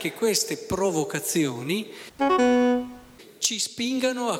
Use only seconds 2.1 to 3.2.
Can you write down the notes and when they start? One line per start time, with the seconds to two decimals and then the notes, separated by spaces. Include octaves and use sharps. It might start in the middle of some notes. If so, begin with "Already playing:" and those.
2.21 C#4
2.30 F#4
2.38 B3